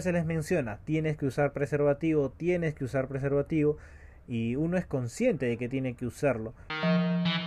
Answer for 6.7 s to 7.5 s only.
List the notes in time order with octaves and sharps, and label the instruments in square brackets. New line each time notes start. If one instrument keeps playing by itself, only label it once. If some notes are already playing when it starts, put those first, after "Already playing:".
Already playing: [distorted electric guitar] D#3
[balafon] F3
[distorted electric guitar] E3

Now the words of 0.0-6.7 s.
se les menciona, tienes que usar preservativo, tienes que usar preservativo, y uno es consciente de que tiene que usarlo,